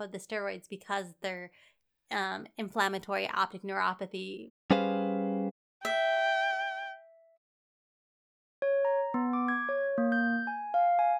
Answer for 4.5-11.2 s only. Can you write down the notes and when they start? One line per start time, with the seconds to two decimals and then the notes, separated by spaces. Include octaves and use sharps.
4.71 G3 C#4 G#4 B4 C5 F5
5.85 E5 G5
8.62 C#5
8.85 A#5
9.14 B3
9.33 D6
9.48 G#6
9.69 C#5
9.98 A#3
10.12 G6
10.47 G#5
10.74 F5
10.99 G#5